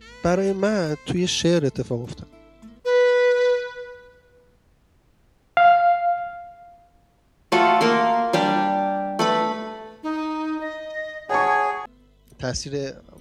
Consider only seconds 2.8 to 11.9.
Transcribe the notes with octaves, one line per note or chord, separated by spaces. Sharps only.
B4
F5
A3 F4 F#4 A4
A#3 A#4 C6
G3 D4 G4
A3 B4 B5
D#4
D#5
G#4 C#5 F#5 A5 C#6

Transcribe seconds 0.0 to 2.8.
برای من توی شعر اتفاق افتاد.